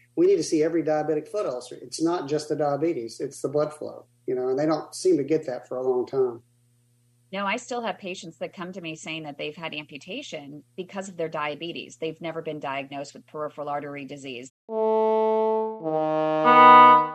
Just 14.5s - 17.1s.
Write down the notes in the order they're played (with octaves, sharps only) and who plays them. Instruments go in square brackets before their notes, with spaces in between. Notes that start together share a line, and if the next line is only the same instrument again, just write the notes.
[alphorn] A3
D#3
[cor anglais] B3